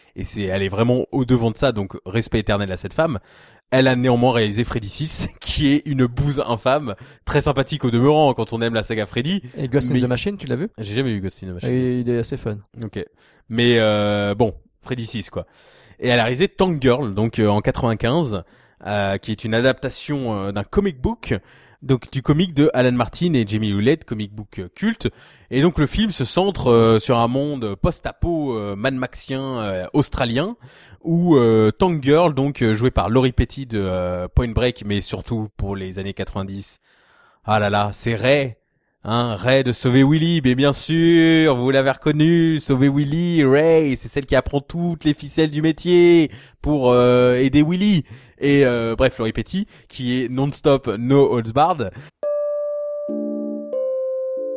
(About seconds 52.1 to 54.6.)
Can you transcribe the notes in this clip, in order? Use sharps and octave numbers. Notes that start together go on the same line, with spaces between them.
D5
A3 D4 F4 G#4
C5
D4 F4 A4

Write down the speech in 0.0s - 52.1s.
et c'est elle est vraiment au devant de ça donc respect éternel à cette femme. Elle a néanmoins réalisé Freddy 6 qui est une bouse infâme, très sympathique au demeurant quand on aime la saga Freddy. Et Ghost Mais- in the Machine, tu l'as vu? J'ai jamais vu Ghost in the Machine. Et il est assez fun. Ok. Mais euh, bon, Freddy 6 quoi. Et elle a réalisé Tank Girl donc euh, en 95 euh, qui est une adaptation euh, d'un comic book donc du comic de Alan Martin et Jamie Hewlett, comic book euh, culte. Et donc le film se centre euh, sur un monde post-apo euh, Mad Maxien australien où Tank Girl donc euh, joué par Laurie Petty de Point Break mais surtout pour les années 90. Ah là là, c'est Ray Hein, Ray de Sauver Willy, mais bien sûr, vous l'avez reconnu, Sauver Willy, Ray, c'est celle qui apprend toutes les ficelles du métier pour euh, aider Willy. Et euh, bref, Laurie Petty, qui est non-stop, no holds barred,